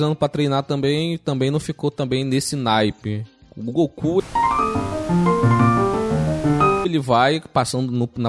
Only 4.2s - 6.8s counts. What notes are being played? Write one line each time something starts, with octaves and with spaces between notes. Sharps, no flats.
A#5
C6
D6
A3 D#6
G2
D#4
F3
A#3 C6
A#2
C6
A#2 D6
G3
A3
D#2
D#4
D3
G3 D#6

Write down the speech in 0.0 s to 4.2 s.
anos para treinar também também não ficou também nesse naipe. O Goku